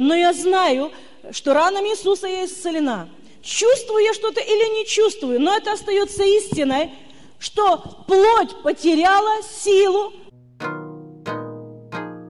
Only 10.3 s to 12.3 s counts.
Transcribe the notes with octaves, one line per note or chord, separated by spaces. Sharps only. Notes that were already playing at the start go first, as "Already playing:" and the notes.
Already playing: B2
D#3 F#3 B3 F4
A#2 G#3 B3 D#4
F3 A#3 D#4 G#4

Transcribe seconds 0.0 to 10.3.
но я знаю, что ранами Иисуса я исцелена. Чувствую я что-то или не чувствую, но это остается истиной, что плоть потеряла силу